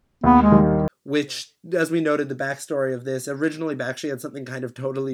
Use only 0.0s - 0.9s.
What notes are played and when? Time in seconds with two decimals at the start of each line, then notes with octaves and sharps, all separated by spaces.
0.23 D#2 B3
0.42 G#3
0.52 D#3 G3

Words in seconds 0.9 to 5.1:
Which, as we noted, the backstory of this originally Bakshi had something kind of totally